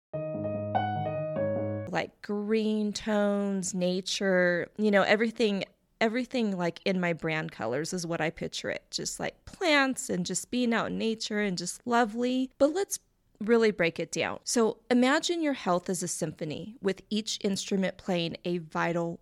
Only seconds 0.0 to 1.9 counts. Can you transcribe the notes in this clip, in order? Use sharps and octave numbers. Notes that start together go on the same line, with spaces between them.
D#3 D#5
G#2
D#5
G#2
G#2 F#5
D#3
D#5
D#3
G#2 C#5
G#2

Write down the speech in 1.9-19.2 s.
like green tones, nature, you know, everything everything like in my brand colors is what I picture it. Just like plants and just being out in nature and just lovely. But let's really break it down. So imagine your health as a symphony with each instrument playing a vital